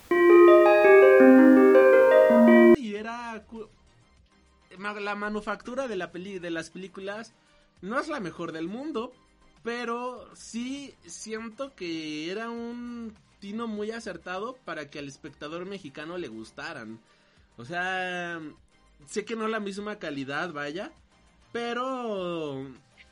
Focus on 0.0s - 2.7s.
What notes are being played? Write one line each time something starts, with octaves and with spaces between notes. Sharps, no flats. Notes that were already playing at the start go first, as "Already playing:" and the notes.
F4
G#4
D#5
G#5
G4
C5
C4
D#4
G4
C5
A#4
D#5
A#3
F4